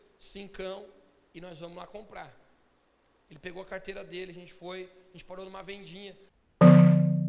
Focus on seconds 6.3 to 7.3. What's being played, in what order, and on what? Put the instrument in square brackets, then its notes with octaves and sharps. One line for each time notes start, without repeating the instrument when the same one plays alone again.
[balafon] D3 F3 B3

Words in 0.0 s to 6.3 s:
cincão, e nós vamos lá comprar. Ele pegou a carteira dele, a gente foi, a gente parou numa vendinha.